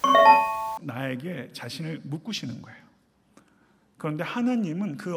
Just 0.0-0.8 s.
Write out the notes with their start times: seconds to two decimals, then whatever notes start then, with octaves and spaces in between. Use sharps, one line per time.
0.04 C#6
0.15 E5
0.25 A5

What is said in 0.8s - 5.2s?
나에게 자신을 묶으시는 거예요. 그런데 하나님은 그